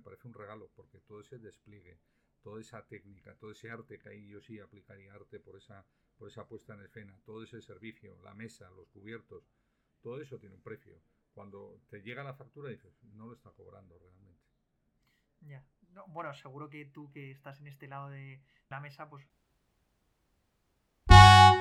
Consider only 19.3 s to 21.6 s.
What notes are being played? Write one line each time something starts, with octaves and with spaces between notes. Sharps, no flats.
G2 F#4 G#5